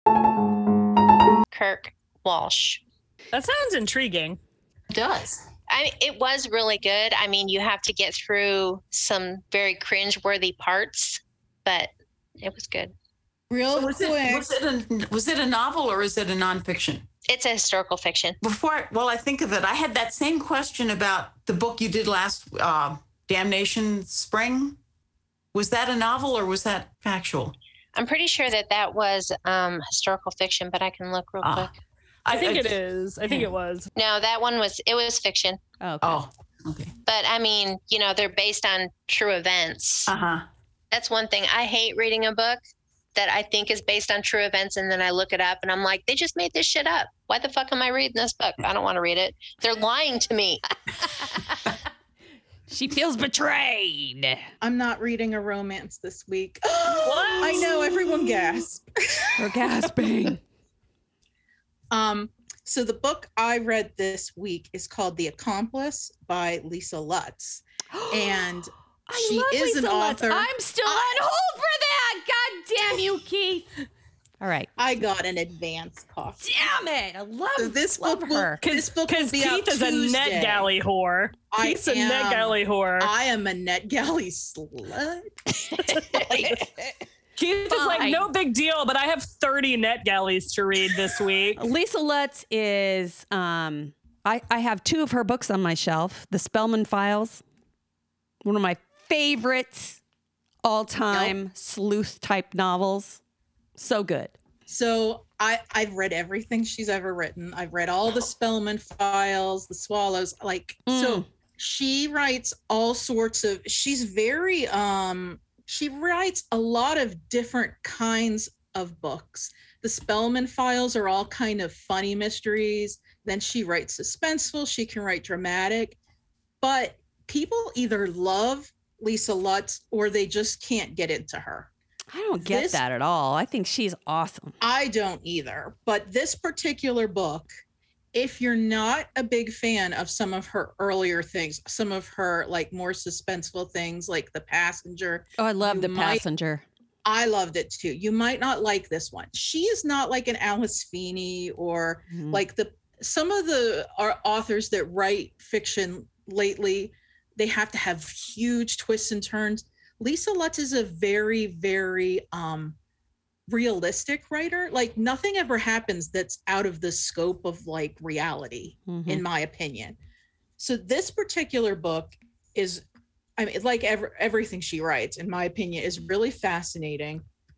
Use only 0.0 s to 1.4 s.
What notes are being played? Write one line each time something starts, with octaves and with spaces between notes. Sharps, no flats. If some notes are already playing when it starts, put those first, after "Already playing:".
A3 A5
G#5
A5
G#2
G#2
G#2 A#5
A5
A#5
A3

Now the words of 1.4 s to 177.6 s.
Kirk Walsh. That sounds intriguing. It does. I, it was really good. I mean, you have to get through some very cringe-worthy parts, but it was good. Real So was quick. it, was, it a, was it a novel or is it a nonfiction? It's a historical fiction. Before, well, I think of it, I had that same question about the book you did last, uh, Damnation Spring. Was that a novel or was that factual? I'm pretty sure that that was um, historical fiction, but I can look real Ah. quick. I think it just- I think it was. No, that one was it was fiction. Okay. Oh, okay. But I mean, you know, they're based on true events. Uh huh. That's one thing. I hate reading a book that I think is based on true events and then I look it up and I'm like, they just made this shit up. Why the fuck am I reading this book? I don't want to read it. They're lying to me. She feels betrayed. I'm not reading a romance this week. I know everyone gasp. We're gasping. Um, so the book I read this week is called The Accomplice by Lisa Lutz. And I she love is Lisa an Lutz. author. I'm still on hold for that. God damn you, Keith. All right. I got an advance copy. Damn it. I love, So this love book will, this book will Because be out Keith is a NetGalley whore. I Keith's a NetGalley whore. I am a NetGalley slut. Keith is like, no big deal, but I have 30 NetGalleys to read this week. Lisa Lutz is um I, I have two of her books on my shelf. The Spellman Files, one of my favorites all time sleuth type novels. So good. So I I've read everything she's ever written. I've read all the Spellman files, the Swallows. Like so, she writes all sorts of. She's very um. She writes a lot of different kinds of books. The Spellman files are all kind of funny mysteries. Then she writes suspenseful. She can write dramatic, but people either love Lisa Lutz or they just can't get into her. I don't get This- that at all. I think she's awesome. I don't either. But this particular book, if you're not a big fan of some of her earlier things, some of her like more suspenseful things like The Passenger, Oh, I love the might- passenger. I loved it too. You might not like this one. She is not like an Alice Feeney or Mhm. like the some of the our authors that write fiction lately they have to have huge twists and turns lisa lutz is a very very um realistic writer like nothing ever happens that's out of the scope of like reality Mhm. in my opinion so this particular book is i mean like ever, everything she writes in my opinion is really fascinating